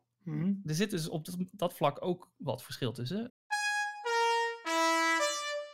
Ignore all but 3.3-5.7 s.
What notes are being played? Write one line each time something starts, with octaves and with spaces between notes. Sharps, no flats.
G#5
A#4
E4
D5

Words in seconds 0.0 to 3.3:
hmm. Er zit dus op dat, dat, vlak ook wat verschil tussen.